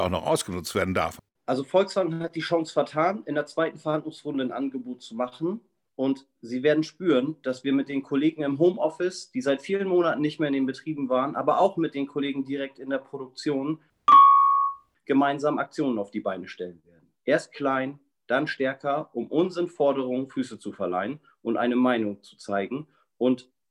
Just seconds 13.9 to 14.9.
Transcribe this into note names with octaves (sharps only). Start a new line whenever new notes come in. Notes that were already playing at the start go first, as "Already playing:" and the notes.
C#6 D6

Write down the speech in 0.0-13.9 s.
auch noch ausgenutzt werden darf. Also Volkswagen hat die Chance vertan, in der zweiten Verhandlungsrunde ein Angebot zu machen. Und Sie werden spüren, dass wir mit den Kollegen im Homeoffice, die seit vielen Monaten nicht mehr in den Betrieben waren, aber auch mit den Kollegen direkt in der Produktion